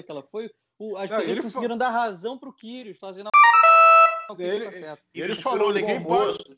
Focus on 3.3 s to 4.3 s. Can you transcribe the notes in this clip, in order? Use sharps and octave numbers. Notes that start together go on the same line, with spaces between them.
D6
A#5
E6
E5